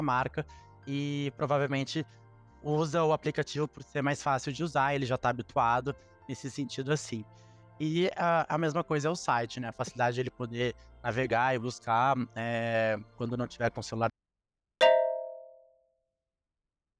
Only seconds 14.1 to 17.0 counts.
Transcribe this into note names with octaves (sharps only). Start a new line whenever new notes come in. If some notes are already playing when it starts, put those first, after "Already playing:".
C5 D#5 E5 A#5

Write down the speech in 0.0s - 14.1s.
a marca e provavelmente usa o aplicativo por ser mais fácil de usar, ele já está habituado nesse sentido assim. E a, a, mesma coisa é o site, né? A facilidade de ele poder navegar e buscar é, quando não tiver com o celular